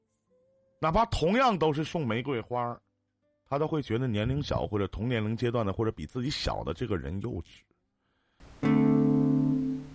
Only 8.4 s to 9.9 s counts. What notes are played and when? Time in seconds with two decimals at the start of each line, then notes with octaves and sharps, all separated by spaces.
8.63 D3 A3 C4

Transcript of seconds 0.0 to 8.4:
哪怕同样都是送玫瑰花儿，他都会觉得年龄小或者同年龄阶段的或者比自己小的这个人幼稚。